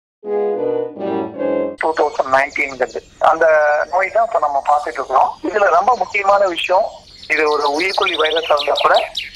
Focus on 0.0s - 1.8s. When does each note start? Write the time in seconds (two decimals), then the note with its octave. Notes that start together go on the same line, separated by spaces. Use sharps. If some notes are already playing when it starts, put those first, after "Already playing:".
0.23 G#3 B3 F4 G#4
0.54 B2 D4 D#4 A#4 B4
0.96 F#2 A2 G3
1.34 F#2 E3 G#3 D4 C5 C#5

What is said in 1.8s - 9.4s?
two thousand நைன்டீன்ங்கிறது. அந்த நோய் தான் இப்ப நம்ம பார்த்துட்டு இருக்கிறோம். இதுல ரொம்ப முக்கியமான விஷயம் இது ஒரு உயிர்கொல்லி வைரஸ் இருந்தா கூட